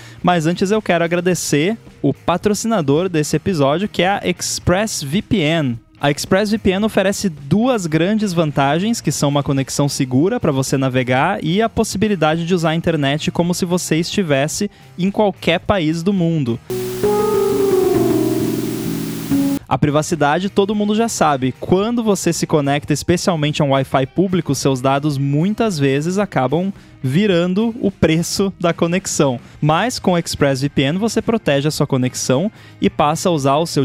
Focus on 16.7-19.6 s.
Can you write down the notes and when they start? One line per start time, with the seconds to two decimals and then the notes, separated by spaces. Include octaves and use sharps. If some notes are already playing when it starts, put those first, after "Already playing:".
Already playing: B2 G3 B3 F#4
17.03 B2 G3 B3 G#4
17.19 A4
17.34 G4
17.49 B2 F#3 A#3 C#4
17.60 G4
17.71 F#4
17.83 F4
17.94 B2 F#3 A#3 C#4 E4
18.10 D#4
18.40 E3 A3 C#4
18.85 E3 A3 C#4
19.31 D3 G3 C4 C#4